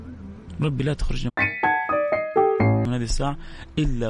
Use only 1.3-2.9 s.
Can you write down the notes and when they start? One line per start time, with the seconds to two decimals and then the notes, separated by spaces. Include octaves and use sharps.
1.37 A6 B6 C#7 D#7
1.63 F#5 A5 G#6
1.89 D5 D#6
2.12 D#5 C7
2.36 G4 A4
2.60 A1 C7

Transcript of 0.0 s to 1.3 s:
ربي لا تخرجنا